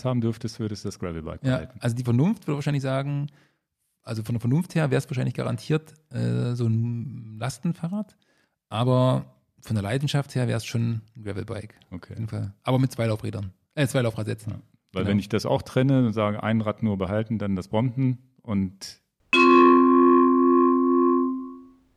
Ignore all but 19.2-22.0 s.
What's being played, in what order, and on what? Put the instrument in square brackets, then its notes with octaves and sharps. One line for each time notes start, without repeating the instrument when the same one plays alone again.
[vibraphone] C4 F4 C6 C#6